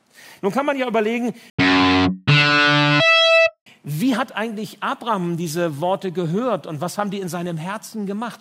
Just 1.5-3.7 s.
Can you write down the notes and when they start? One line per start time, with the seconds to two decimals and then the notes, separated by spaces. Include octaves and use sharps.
1.59 F#2
2.29 D3
3.00 E5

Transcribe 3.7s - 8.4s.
wie hat eigentlich Abraham diese Worte gehört und was haben die in seinem Herzen gemacht?